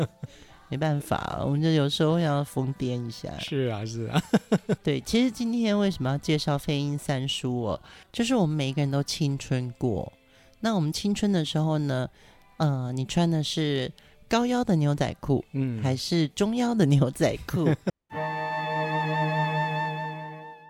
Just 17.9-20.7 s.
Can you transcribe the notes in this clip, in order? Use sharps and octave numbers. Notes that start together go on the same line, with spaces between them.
D#3 A5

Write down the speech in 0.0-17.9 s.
没办法，我们就有时候要疯癫一下。是啊，是啊。对，其实今天为什么要介绍飞鹰三叔哦？就是我们每一个人都青春过。那我们青春的时候呢？呃，你穿的是。高腰的牛仔裤，嗯，还是中腰的牛仔裤，